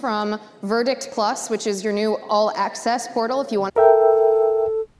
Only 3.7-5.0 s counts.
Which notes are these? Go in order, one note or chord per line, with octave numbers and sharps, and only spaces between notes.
A4 A#4 E5 G5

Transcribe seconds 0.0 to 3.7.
from Verdict Plus, which is your new all access portal if you want